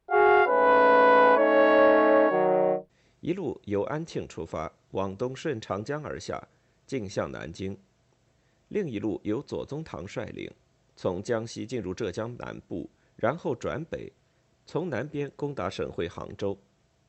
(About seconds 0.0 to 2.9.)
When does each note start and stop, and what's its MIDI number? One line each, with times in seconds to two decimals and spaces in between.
0.11 0.41 66
0.11 0.41 68
0.11 0.42 77
0.46 1.33 44
0.46 1.33 57
0.46 1.33 61
0.46 1.34 71
1.37 2.29 57
1.37 2.29 61
1.37 2.29 63
1.37 2.50 73
2.30 2.74 51
2.30 2.74 54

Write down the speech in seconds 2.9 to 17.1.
一路由安庆出发，往东顺长江而下，径向南京；另一路由左宗棠率领，从江西进入浙江南部。然后转北，从南边攻打省会杭州。